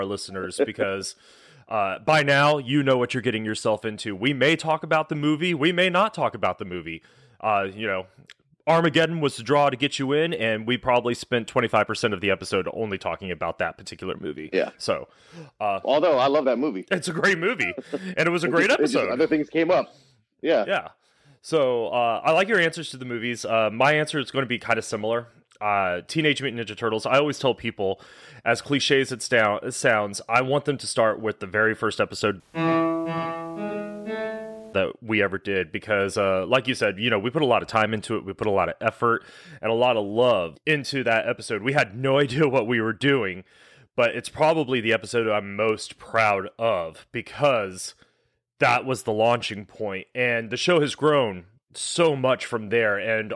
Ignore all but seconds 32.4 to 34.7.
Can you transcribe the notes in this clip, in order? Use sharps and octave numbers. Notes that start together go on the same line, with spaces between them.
E3
E3
G#3
A3